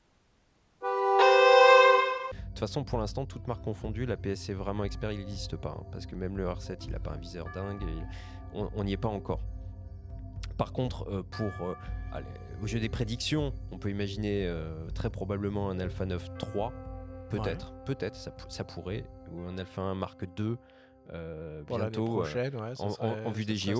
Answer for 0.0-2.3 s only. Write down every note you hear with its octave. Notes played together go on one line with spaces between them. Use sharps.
G4 B4
C5